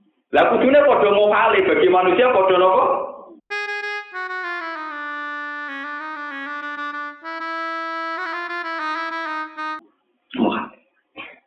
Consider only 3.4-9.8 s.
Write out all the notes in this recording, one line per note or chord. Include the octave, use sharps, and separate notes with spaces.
G#4
G#4
G#4
F#4
F#4
F4
E4
D#4
D4
C#4
D4
D#4
D4
C#4
D4
D4
D4
D4
E4
E4
F#4
E4
F4
F4
E4
D#4
E4
E4
D#4
D#4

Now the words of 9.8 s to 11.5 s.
Mohale.